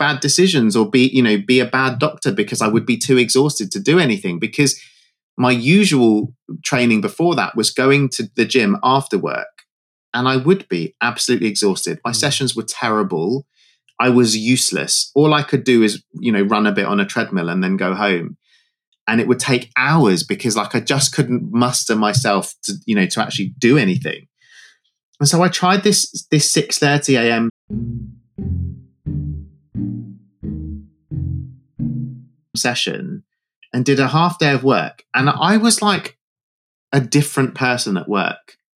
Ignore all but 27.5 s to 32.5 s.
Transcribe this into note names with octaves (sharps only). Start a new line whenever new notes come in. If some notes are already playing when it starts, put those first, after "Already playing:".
C2 A#2 G#3
F2 C3 G3
D#2 D3 G3
A#2 G3 D4
D#2 D#3 G#3
F2 C3 D#3
C3 D#3 A#3 D4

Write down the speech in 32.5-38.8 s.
session and did a half day of work. And I was like a different person at work.